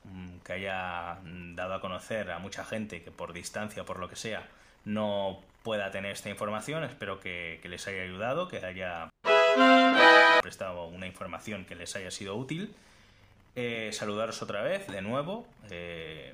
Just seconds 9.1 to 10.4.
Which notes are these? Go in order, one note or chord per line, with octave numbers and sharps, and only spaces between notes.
G#4 B4 E5
C4 C5 F5
E4 B4 D#5 G5 G#5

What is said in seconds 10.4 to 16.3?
prestado una información que les haya sido útil. Eh, saludaros otra vez, de nuevo. Eh,